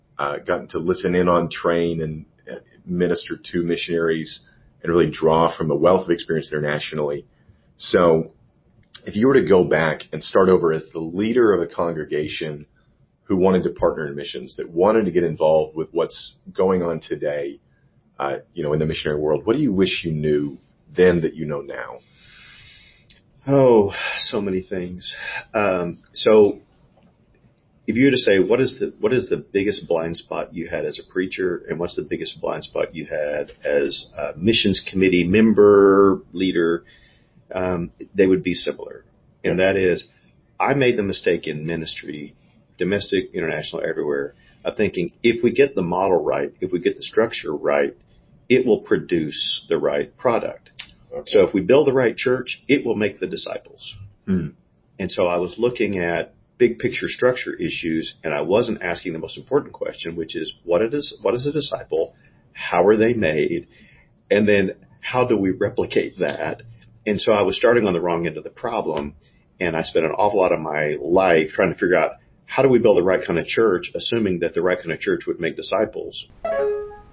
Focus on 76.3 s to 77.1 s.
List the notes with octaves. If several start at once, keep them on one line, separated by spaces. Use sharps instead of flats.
E5
C#5
G#4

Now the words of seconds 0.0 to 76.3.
uh, gotten to listen in on, train, and uh, minister to missionaries and really draw from a wealth of experience internationally. So if you were to go back and start over as the leader of a congregation who wanted to partner in missions, that wanted to get involved with what's going on today, uh, you know, in the missionary world, what do you wish you knew then that you know now? Oh, so many things. Um, so, if you were to say what is the what is the biggest blind spot you had as a preacher, and what's the biggest blind spot you had as a missions committee member, leader, um, they would be similar, and that is, I made the mistake in ministry, domestic, international, everywhere, of thinking if we get the model right, if we get the structure right, it will produce the right product. So if we build the right church, it will make the disciples. Hmm. And so I was looking at big picture structure issues and I wasn't asking the most important question, which is what is, what is a disciple? How are they made? And then how do we replicate that? And so I was starting on the wrong end of the problem and I spent an awful lot of my life trying to figure out how do we build the right kind of church, assuming that the right kind of church would make disciples?